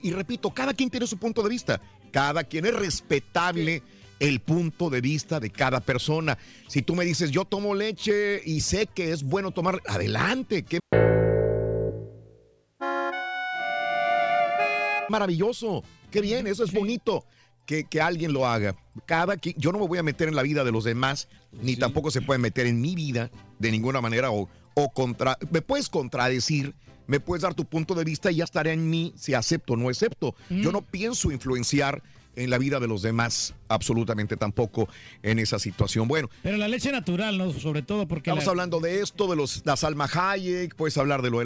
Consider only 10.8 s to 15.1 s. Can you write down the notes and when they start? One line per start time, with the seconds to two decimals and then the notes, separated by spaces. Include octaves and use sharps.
10.93 A1 F#4 G#4 A4
12.81 C#4 F4
13.12 F#5
13.57 D5 F5
14.59 G#4 G#5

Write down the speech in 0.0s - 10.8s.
Y repito, cada quien tiene su punto de vista. Cada quien es respetable el punto de vista de cada persona. Si tú me dices, yo tomo leche y sé que es bueno tomar, adelante, qué